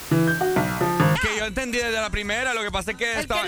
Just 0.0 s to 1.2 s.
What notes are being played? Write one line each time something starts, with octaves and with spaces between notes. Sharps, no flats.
E3
G6
F#4
B1
F3
G#1